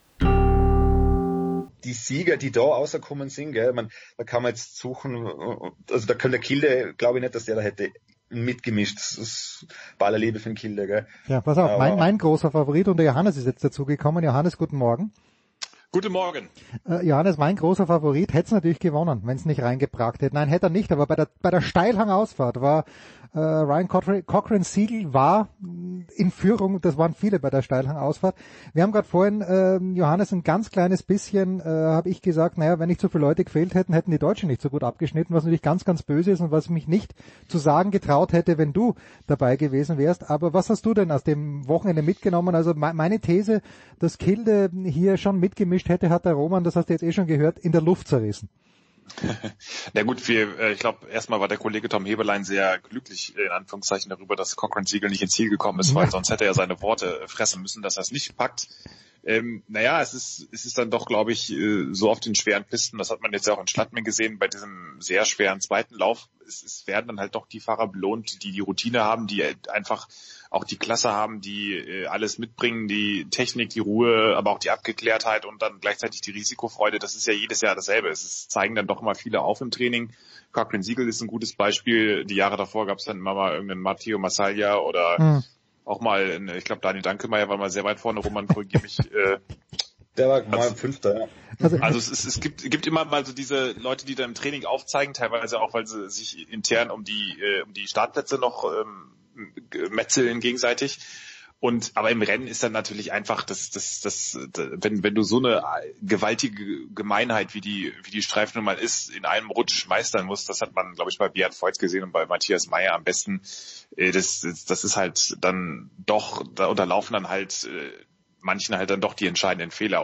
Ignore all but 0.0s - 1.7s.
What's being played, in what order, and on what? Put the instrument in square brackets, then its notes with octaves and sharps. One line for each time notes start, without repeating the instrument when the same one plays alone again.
[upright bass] D1 [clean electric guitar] F2 G4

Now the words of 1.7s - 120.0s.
die Sieger, die da rausgekommen sind, gell, man, da kann man jetzt suchen, also da kann der Kilde, glaube ich nicht, dass der da hätte mitgemischt. Das ist bei aller Liebe für den Kilde, gell. Ja, pass auf, mein, mein großer Favorit und der Johannes ist jetzt dazugekommen. Johannes, guten Morgen. Guten Morgen. Äh, Johannes, mein großer Favorit, hätte es natürlich gewonnen, wenn es nicht reingebracht hätte. Nein, hätte er nicht, aber bei der, bei der Steilhangausfahrt war äh, Ryan Cochrane Siegel war mh, in Führung, das waren viele bei der Steilhangausfahrt. Wir haben gerade vorhin, ähm, Johannes, ein ganz kleines bisschen, äh, habe ich gesagt, naja, wenn nicht so viele Leute gefehlt hätten, hätten die Deutschen nicht so gut abgeschnitten, was natürlich ganz, ganz böse ist und was ich mich nicht zu sagen getraut hätte, wenn du dabei gewesen wärst. Aber was hast du denn aus dem Wochenende mitgenommen? Also me meine These, dass Kilde hier schon mitgemischt hätte, hat der Roman, das hast du jetzt eh schon gehört, in der Luft zerrissen. Na gut, wir, äh, ich glaube, erstmal war der Kollege Tom Heberlein sehr glücklich, äh, in Anführungszeichen, darüber, dass Cochrane Siegel nicht ins Ziel gekommen ist, weil sonst hätte er seine Worte äh, fressen müssen, dass er es nicht packt. Ähm, naja, es ist, es ist dann doch, glaube ich, äh, so auf den schweren Pisten, das hat man jetzt ja auch in Schladming gesehen, bei diesem sehr schweren zweiten Lauf, es, es werden dann halt doch die Fahrer belohnt, die die Routine haben, die einfach auch die Klasse haben, die äh, alles mitbringen, die Technik, die Ruhe, aber auch die Abgeklärtheit und dann gleichzeitig die Risikofreude. Das ist ja jedes Jahr dasselbe. Es ist, zeigen dann doch immer viele auf im Training. Cochrane Siegel ist ein gutes Beispiel. Die Jahre davor gab es dann immer mal irgendeinen Matteo Massaglia oder Hm. auch mal, ich glaube Daniel Dankemeyer war mal sehr weit vorne, Roman korrigier mich. Äh, Der war mal Fünfter, ja. Also, also es, ist, es gibt, gibt immer mal so diese Leute, die da im Training aufzeigen, teilweise auch, weil sie sich intern um die, äh, um die Startplätze noch ähm, metzeln gegenseitig. Und aber im Rennen ist dann natürlich einfach, das, das, das, wenn, wenn du so eine gewaltige Gemeinheit wie die, wie die Streifen nun mal ist, in einem Rutsch meistern musst, das hat man, glaube ich, bei Beat Voigt gesehen und bei Matthias Meyer am besten. Äh, Das, das, das ist halt dann doch, da unterlaufen dann halt äh, manchen halt dann doch die entscheidenden Fehler.